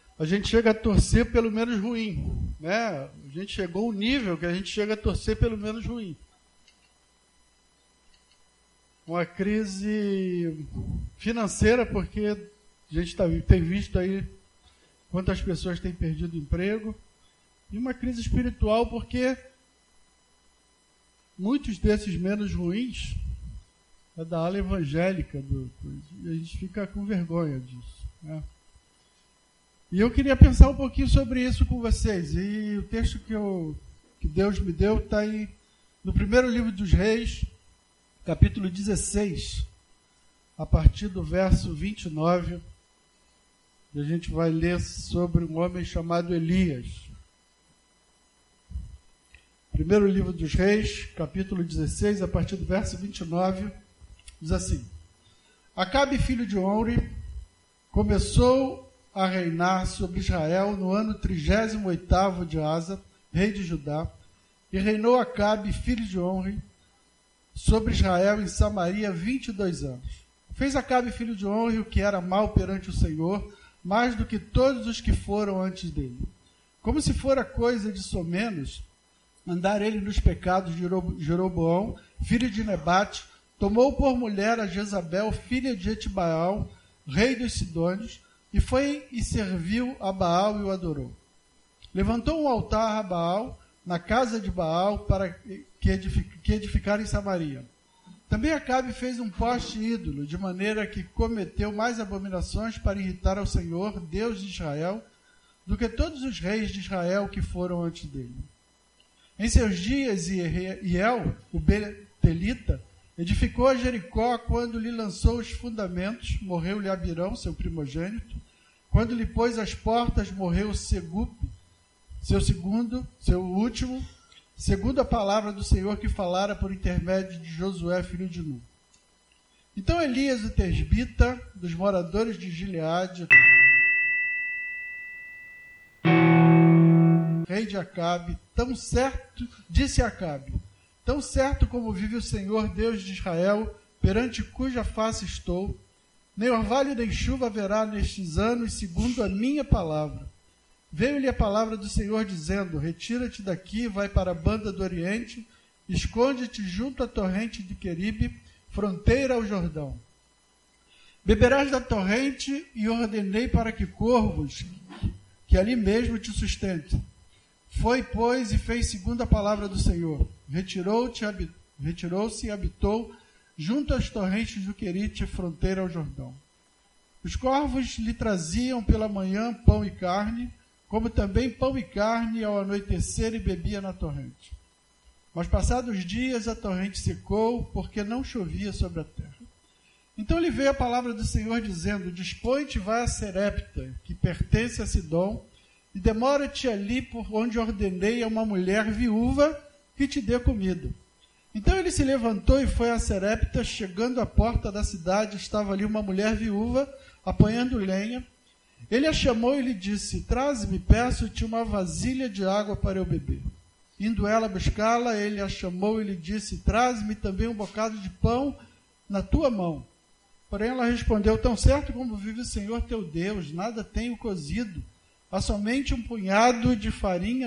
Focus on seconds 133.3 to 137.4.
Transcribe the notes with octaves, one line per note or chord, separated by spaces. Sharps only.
B6 E7
E3 F#4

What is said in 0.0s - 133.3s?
a gente chega a torcer pelo menos ruim. Né? A gente chegou ao nível que a gente chega a torcer pelo menos ruim. Uma crise financeira, porque a gente tá, tem visto aí quantas pessoas têm perdido emprego. E uma crise espiritual, porque muitos desses menos ruins é da ala evangélica. Do, a gente fica com vergonha disso. Né? E eu queria pensar um pouquinho sobre isso com vocês. E o texto que, eu, que Deus me deu está aí no primeiro livro dos Reis, capítulo 16, a partir do verso 29. E a gente vai ler sobre um homem chamado Elias. Primeiro livro dos Reis, capítulo 16, a partir do verso 29, diz assim: Acabe, filho de Onre, começou a reinar sobre Israel no ano 38 de Asa, rei de Judá, e reinou Acabe, filho de Onre, sobre Israel em Samaria 22 anos. Fez Acabe filho de Honre o que era mal perante o Senhor, mais do que todos os que foram antes dele. Como se fora coisa de somenos, andar ele nos pecados de Jeroboão, filho de Nebate, tomou por mulher a Jezabel, filha de Etibaal, rei dos Sidônios, e foi e serviu a Baal e o adorou. Levantou um altar a Baal na casa de Baal para que, edific, que edificar em Samaria. Também Acabe fez um poste ídolo, de maneira que cometeu mais abominações para irritar ao Senhor, Deus de Israel, do que todos os reis de Israel que foram antes dele. Em seus dias, Iel, o Betelita, edificou Jericó quando lhe lançou os fundamentos, morreu-lhe Abirão, seu primogênito. Quando lhe pôs as portas, morreu Segup, seu segundo, seu último, segundo a palavra do Senhor que falara por intermédio de Josué, filho de Nu. Então Elias, o tesbita, dos moradores de Gileade,